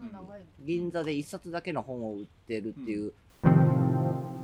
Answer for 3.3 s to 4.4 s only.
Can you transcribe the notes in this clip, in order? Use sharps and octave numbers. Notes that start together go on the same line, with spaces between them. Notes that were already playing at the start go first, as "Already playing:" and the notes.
A2 C3 D#3 F3 C4